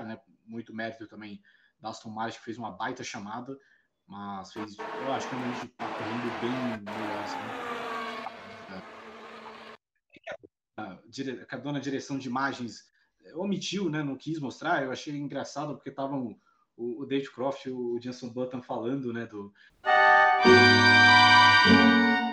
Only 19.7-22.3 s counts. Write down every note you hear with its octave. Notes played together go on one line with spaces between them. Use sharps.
G4 D#5 F#5 A5
G#2 B3 F#4 F#5 A#5 B5 D6 G6
A3 A#3 C#4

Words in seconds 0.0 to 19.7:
né, muito mérito também da Aston Martin, que fez uma baita chamada, mas fez, eu acho que a gente está correndo bem melhor, assim. A, a dona direção de imagens é, omitiu, né, não quis mostrar, eu achei engraçado porque estavam o, o David Croft e o Jenson Button falando, né, do,